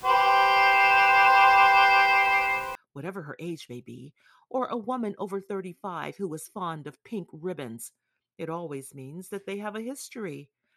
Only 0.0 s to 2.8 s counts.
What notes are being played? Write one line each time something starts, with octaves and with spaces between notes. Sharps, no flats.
G4 B4 C5